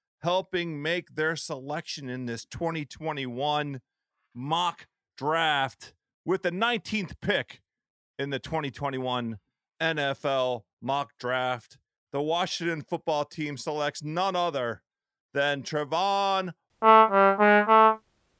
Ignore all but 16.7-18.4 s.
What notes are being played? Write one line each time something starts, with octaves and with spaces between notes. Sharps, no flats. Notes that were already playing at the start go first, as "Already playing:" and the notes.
A3
G3
G#3
A3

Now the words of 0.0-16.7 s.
helping make their selection in this 2021 mock draft with the 19th pick in the 2021 NFL mock draft. The Washington football team selects none other than Trevon